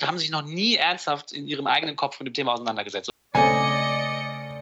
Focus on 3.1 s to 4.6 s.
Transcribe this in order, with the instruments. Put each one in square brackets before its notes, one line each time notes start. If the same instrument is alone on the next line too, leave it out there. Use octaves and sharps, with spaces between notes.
[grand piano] C#3 A3 C4 [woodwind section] D5 [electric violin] D#5 C#7 [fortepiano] G#5